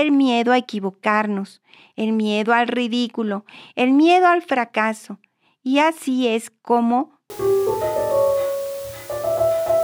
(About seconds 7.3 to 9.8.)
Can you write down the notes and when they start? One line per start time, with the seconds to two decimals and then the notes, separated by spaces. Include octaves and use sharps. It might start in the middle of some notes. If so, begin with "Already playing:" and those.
Already playing: G#4
7.39 G4
7.67 A4
7.81 D#5
7.96 D5
8.10 C#5
9.10 D5
9.24 E5
9.37 E5
9.66 E5